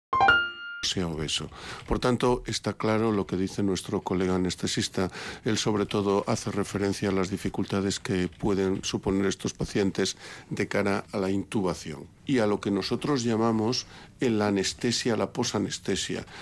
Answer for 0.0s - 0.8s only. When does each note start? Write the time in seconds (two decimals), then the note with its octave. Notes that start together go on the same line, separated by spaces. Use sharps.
0.13 C6
0.21 G5
0.28 F6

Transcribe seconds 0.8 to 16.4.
sea obeso. Por tanto, está claro lo que dice nuestro colega anestesista. Él sobre todo hace referencia a las dificultades que pueden suponer estos pacientes de cara a la intubación y a lo que nosotros llamamos en la anestesia, la posanestesia,